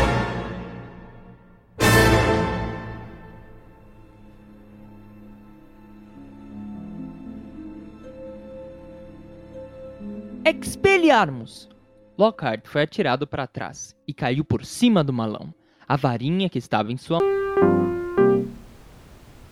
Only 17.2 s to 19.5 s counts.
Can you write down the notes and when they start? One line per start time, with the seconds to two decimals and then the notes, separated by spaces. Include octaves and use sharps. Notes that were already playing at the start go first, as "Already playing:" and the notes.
Already playing: G4
17.57 G4
17.61 G2 F3 C4 F4
18.18 C3 G3 A#3 G4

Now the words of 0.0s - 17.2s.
Expelliarmus! Lockhart foi atirado para trás e caiu por cima do malão. A varinha que estava em sua